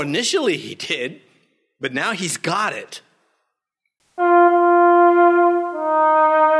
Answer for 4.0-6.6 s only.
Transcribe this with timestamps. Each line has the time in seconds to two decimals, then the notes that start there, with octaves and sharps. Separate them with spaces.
4.18 F4
4.49 F4
5.75 D#4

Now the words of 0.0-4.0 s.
initially he did, but now he's got it.